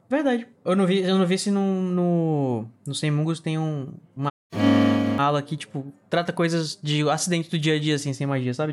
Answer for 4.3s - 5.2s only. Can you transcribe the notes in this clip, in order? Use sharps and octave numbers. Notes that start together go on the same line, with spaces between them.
G#2 A#3 C#4